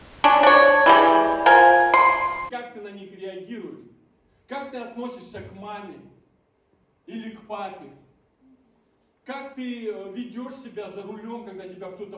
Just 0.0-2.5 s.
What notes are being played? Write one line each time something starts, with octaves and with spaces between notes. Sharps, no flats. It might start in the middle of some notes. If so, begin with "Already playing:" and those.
C#4 D4
D4 C#5
E3 G3 G#3
F3 A#4 G#5
C6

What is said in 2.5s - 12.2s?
как ты на них реагируешь. Как ты относишься к маме или к папе, как ты э, ведешь себя за рулем, когда тебя кто-то